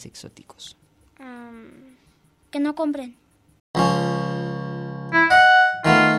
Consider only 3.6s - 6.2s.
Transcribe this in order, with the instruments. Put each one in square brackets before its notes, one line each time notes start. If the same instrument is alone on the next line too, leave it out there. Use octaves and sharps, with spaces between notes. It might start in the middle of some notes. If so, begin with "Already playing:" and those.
[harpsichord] C#2 F3 C#4
[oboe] E4
[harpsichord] D#5 [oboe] F#5
[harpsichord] D#3 A3 B3 [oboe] F4